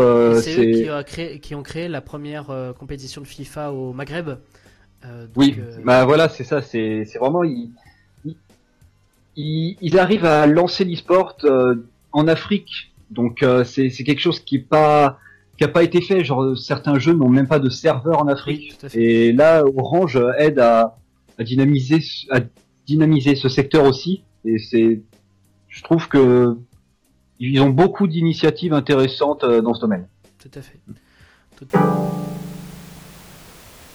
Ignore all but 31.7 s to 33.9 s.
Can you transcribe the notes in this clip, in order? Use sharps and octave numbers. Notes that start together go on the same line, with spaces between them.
D3 F3 G3 G4 G#4 B4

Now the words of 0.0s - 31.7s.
Euh, c'est eux qui, a créé, qui ont créé la première euh, compétition de FIFA au Maghreb. Euh, donc, oui, euh, bah voilà, c'est ça. C'est vraiment ils, ils, ils- ils arrivent à lancer l'e-sport euh, en Afrique. Donc euh, c'est quelque chose qui est pas qui a pas été fait. Genre certains jeux n'ont même pas de serveur en Afrique. Oui. Et là, Orange aide à, à dynamiser à dynamiser ce secteur aussi. Et c'est je trouve que ils ont beaucoup d'initiatives intéressantes euh, dans ce domaine. Tout à fait. Tout